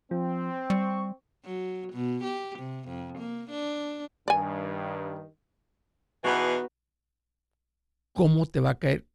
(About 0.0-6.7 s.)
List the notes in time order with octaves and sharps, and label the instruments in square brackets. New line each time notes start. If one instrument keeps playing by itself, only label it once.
[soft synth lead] F3 [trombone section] C4
[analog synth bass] G3 [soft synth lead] C#6
[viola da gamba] F#3
B2
G4
C3
F2
A#3
D4
[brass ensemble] G2 D#3 [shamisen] D5 G#5
[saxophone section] E2 B2 E3 [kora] B3 D#4 F#4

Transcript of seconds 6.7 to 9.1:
¿cómo te va a caer?